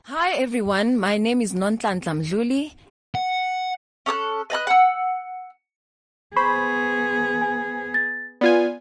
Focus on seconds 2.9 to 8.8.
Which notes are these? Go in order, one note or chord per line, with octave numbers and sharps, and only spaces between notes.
F#5
C#4 A4 D#6 F#6
B4 D#5 B5 F#6
F#5 E6
B3 G#4 C5 B5 C#6
G#5
A6
B3 F4 D5 G#5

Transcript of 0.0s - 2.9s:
Hi everyone, my name is Nonhlanhla Mdluli.